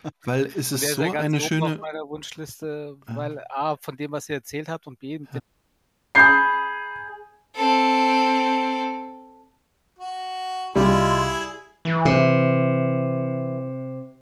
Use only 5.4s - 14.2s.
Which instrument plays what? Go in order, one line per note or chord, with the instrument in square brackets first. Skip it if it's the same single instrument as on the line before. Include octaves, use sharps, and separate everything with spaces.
[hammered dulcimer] G#4 B5 [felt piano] G6 C7
[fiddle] C4 A4
[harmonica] F#4
[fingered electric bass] C2 [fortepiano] G3 [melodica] G#3 F4 [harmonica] E4 G#4
[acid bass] E3
[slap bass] C3